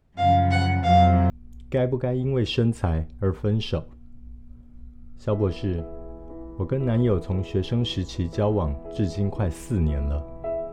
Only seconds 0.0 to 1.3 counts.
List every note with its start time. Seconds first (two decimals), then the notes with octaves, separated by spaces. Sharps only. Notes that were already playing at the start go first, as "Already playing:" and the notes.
0.18 F#2 C#3 F3 F5
0.51 F#5
0.84 F2 C3 F#3 C4 F5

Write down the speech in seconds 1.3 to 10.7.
该不该因为身材而分手？萧博士，我跟男友从学生时期交往至今快四年了。